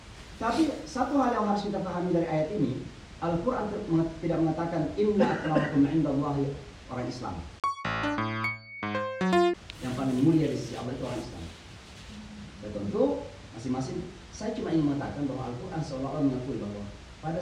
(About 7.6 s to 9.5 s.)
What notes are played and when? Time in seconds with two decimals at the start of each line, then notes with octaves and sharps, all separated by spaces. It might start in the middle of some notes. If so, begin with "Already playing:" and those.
7.64 C#6
7.85 A1
8.03 D4
8.18 A2
8.44 C#7
8.83 G#2
8.95 C5
9.21 F#3
9.33 F4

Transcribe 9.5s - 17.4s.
yang paling mulia di sisi Allah itu orang Islam. Dan tentu masing-masing saya cuma ingin mengatakan bahwa Al-Quran seolah-olah mengakui bahwa pada